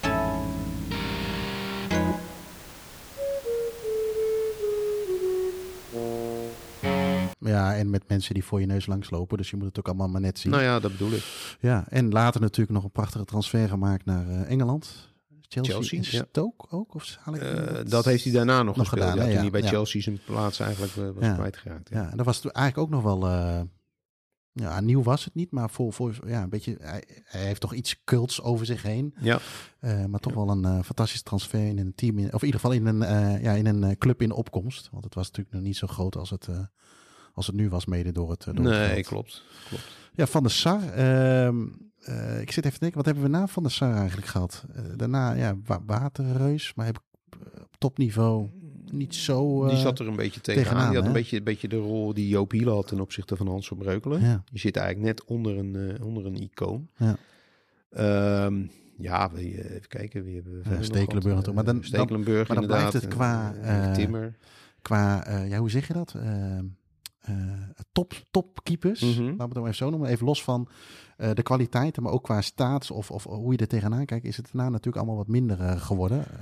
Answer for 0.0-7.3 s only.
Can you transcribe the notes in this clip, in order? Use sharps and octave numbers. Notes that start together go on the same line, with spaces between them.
A1 F2 G#2 C#4 E4 A4
G3 A#4
F2 F3 G#3 D#4 B4 C#5
C#5
A#4
A4
A4
G#4
F#4
F#4
A#2
F#2 C#3